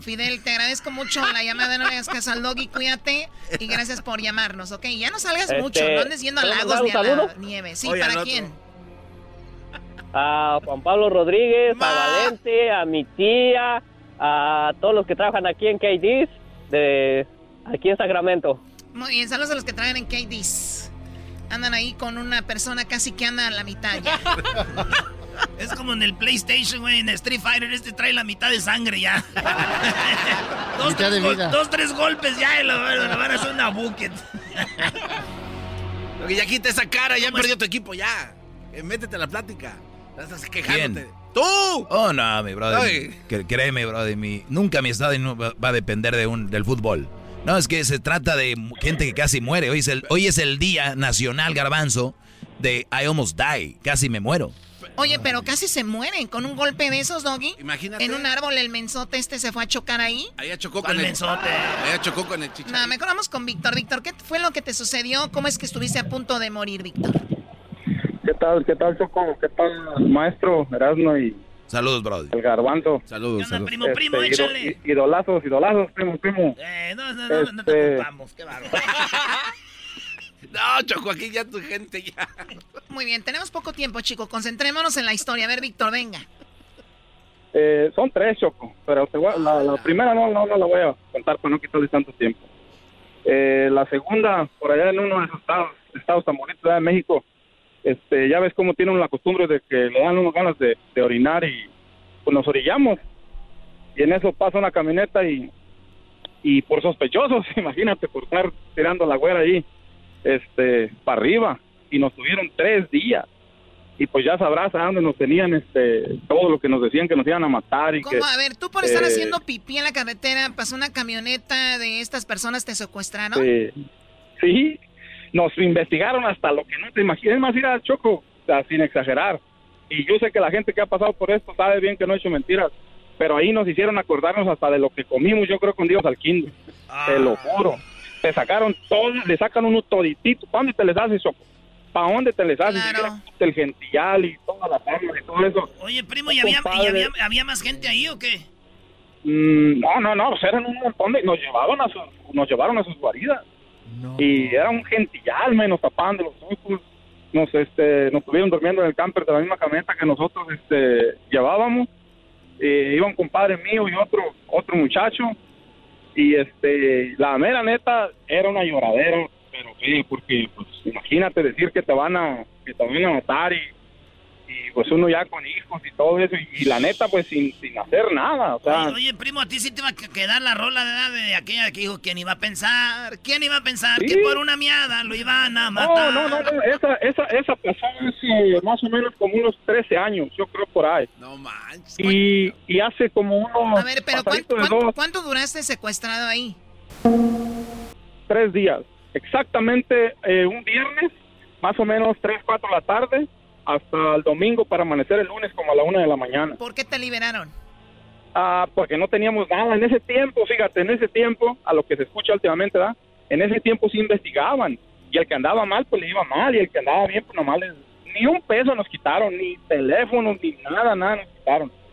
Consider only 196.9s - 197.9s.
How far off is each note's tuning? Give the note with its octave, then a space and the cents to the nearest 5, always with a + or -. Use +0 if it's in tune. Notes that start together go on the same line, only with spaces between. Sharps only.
A#3 -5